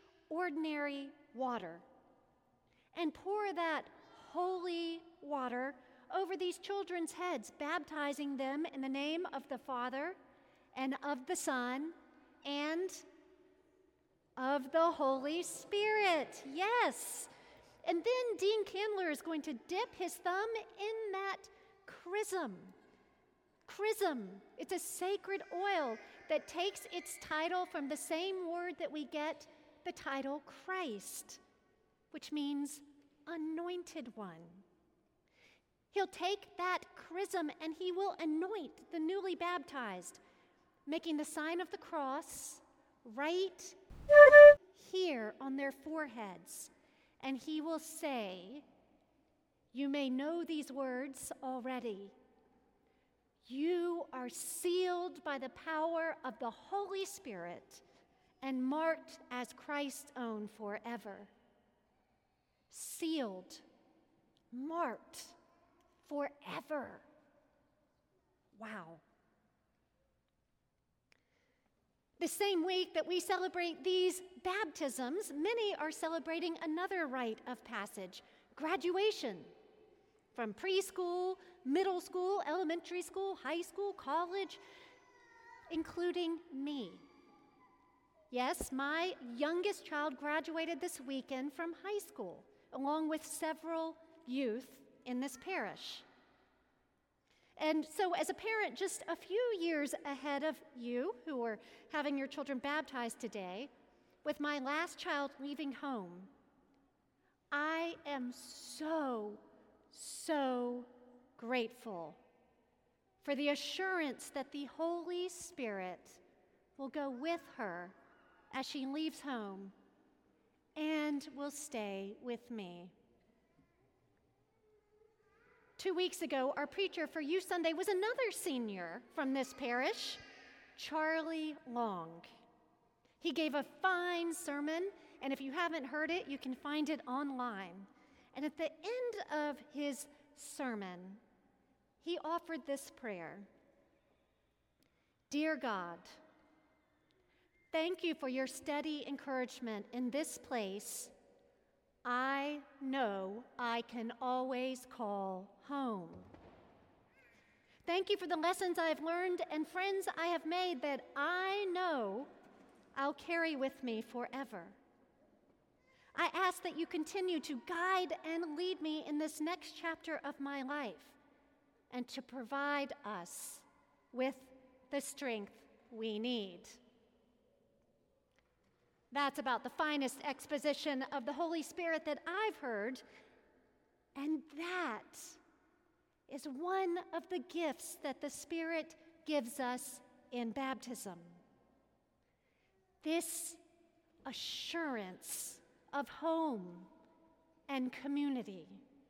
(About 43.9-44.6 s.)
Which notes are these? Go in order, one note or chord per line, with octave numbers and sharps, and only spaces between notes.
D5
C5
D5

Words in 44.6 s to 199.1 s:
here on their foreheads. And he will say, You may know these words already you are sealed by the power of the Holy Spirit and marked as Christ's own forever. Sealed, marked forever. Wow. The same week that we celebrate these baptisms, many are celebrating another rite of passage graduation from preschool, middle school, elementary school, high school, college, including me. Yes, my youngest child graduated this weekend from high school, along with several youth in this parish. And so, as a parent just a few years ahead of you who are having your children baptized today, with my last child leaving home, I am so so grateful for the assurance that the Holy Spirit will go with her as she leaves home and will stay with me. Two weeks ago, our preacher for Youth Sunday was another senior from this parish, Charlie Long. He gave a fine sermon, and if you haven't heard it, you can find it online. And at the end of his sermon, he offered this prayer Dear God, thank you for your steady encouragement in this place. I know I can always call home. Thank you for the lessons I've learned and friends I have made that I know I'll carry with me forever. I ask that you continue to guide and lead me in this next chapter of my life and to provide us with the strength we need. That's about the finest exposition of the Holy Spirit that I've heard, and that is one of the gifts that the Spirit gives us in baptism. This assurance of home and community,